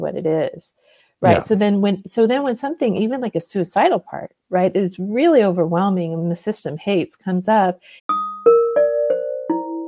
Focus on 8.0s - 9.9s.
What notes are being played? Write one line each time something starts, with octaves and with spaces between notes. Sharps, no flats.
D#6
A#4
D5
C5
E4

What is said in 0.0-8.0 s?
what it is. Right? Yeah. so then when so then when something even like a suicidal part right is really overwhelming and the system hates comes up